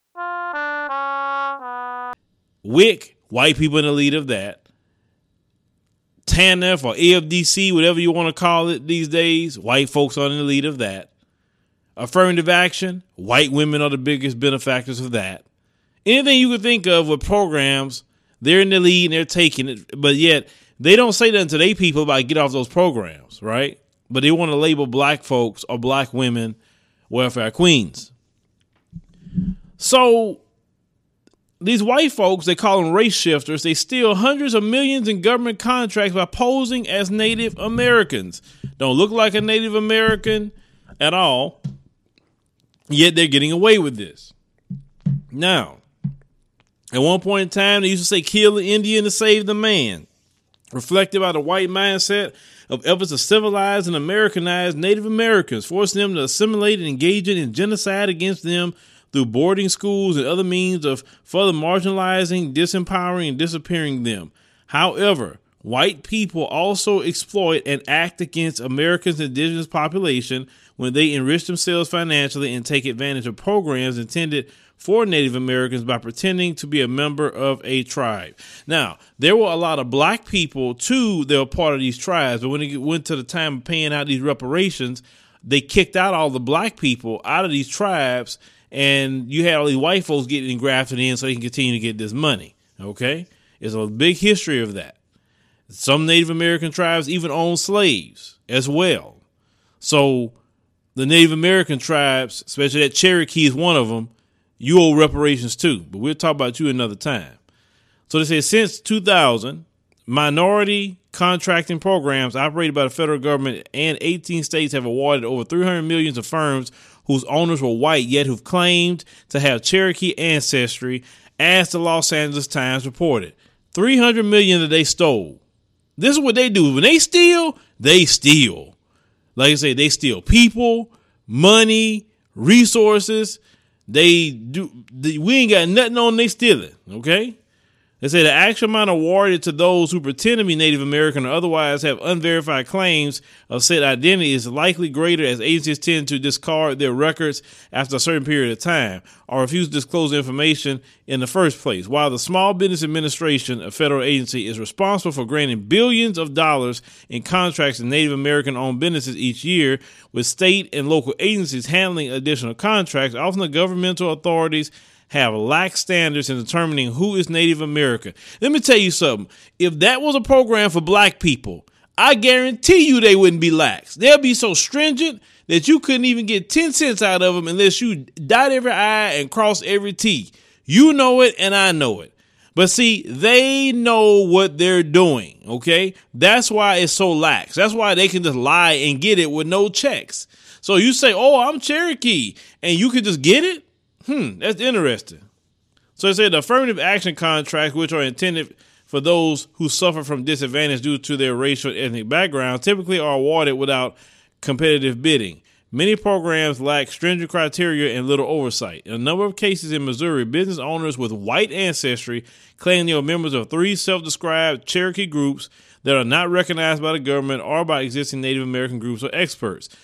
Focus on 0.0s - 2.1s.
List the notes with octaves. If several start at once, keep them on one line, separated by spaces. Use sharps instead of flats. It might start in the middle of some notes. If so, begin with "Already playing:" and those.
F4
D4
C#4
B3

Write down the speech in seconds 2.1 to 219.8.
WIC, white people in the lead of that. TANF or AFDC, whatever you want to call it these days, white folks are in the lead of that. Affirmative action, white women are the biggest benefactors of that anything you could think of with programs, they're in the lead and they're taking it, but yet they don't say that to their people about get off those programs, right? But they want to label black folks or black women welfare queens. So these white folks, they call them race shifters, they steal hundreds of millions in government contracts by posing as Native Americans. Don't look like a Native American at all, yet they're getting away with this. Now, at one point in time, they used to say, kill the Indian to save the man. Reflected by the white mindset of efforts to civilize and Americanize Native Americans, forcing them to assimilate and engage in genocide against them through boarding schools and other means of further marginalizing, disempowering, and disappearing them. However, white people also exploit and act against America's indigenous population when they enrich themselves financially and take advantage of programs intended for Native Americans by pretending to be a member of a tribe. Now, there were a lot of black people too that were part of these tribes, but when it went to the time of paying out these reparations, they kicked out all the black people out of these tribes, and you had all these white folks getting grafted in so they can continue to get this money. Okay? it's a big history of that. Some Native American tribes even own slaves as well. So the Native American tribes, especially that Cherokee is one of them, you owe reparations too, but we'll talk about you another time. So they say since 2000, minority contracting programs operated by the federal government and 18 states have awarded over 300 millions of firms whose owners were white yet who've claimed to have Cherokee ancestry, as the Los Angeles Times reported. 300 million that they stole. This is what they do. When they steal, they steal. Like I say, they steal people, money, resources. They do. They, we ain't got nothing on. They stealing. Okay. They say the actual amount awarded to those who pretend to be Native American or otherwise have unverified claims of said identity is likely greater as agencies tend to discard their records after a certain period of time or refuse to disclose information in the first place. While the Small Business Administration, a federal agency, is responsible for granting billions of dollars in contracts to Native American owned businesses each year, with state and local agencies handling additional contracts, often the governmental authorities have lax standards in determining who is Native American. Let me tell you something. If that was a program for black people, I guarantee you they wouldn't be lax. They'll be so stringent that you couldn't even get 10 cents out of them unless you dot every I and cross every T. You know it and I know it. But see, they know what they're doing, okay? That's why it's so lax. That's why they can just lie and get it with no checks. So you say, oh, I'm Cherokee, and you can just get it? Hmm, that's interesting. So it said affirmative action contracts, which are intended for those who suffer from disadvantage due to their racial ethnic background, typically are awarded without competitive bidding. Many programs lack stringent criteria and little oversight. In a number of cases in Missouri, business owners with white ancestry claim they are members of three self described Cherokee groups that are not recognized by the government or by existing Native American groups or experts.